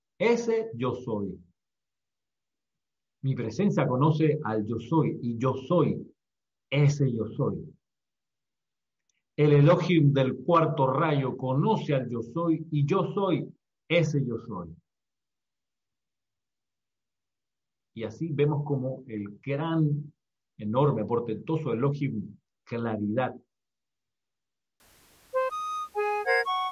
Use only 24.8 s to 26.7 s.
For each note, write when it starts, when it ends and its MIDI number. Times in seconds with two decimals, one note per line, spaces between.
25.34 25.48 72
25.51 25.83 87
25.96 26.24 68
25.96 26.24 80
26.26 26.40 70
26.26 26.40 72
26.26 26.40 78
26.26 26.40 92
26.46 26.67 78
26.46 26.67 85